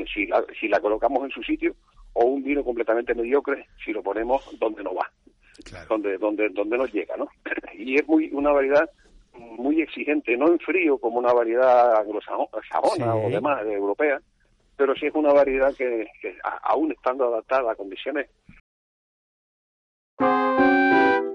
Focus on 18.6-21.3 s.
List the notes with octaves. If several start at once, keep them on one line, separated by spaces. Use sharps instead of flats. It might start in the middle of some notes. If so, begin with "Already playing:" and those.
C4 G#4 C5 F#5 D6
C#4 F#4 G5
B3 E4 G4 B4